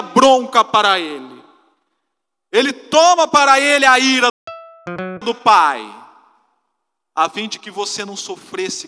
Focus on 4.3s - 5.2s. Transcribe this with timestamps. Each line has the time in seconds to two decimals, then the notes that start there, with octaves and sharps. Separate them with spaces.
4.47 E5
4.87 F3
4.98 F#3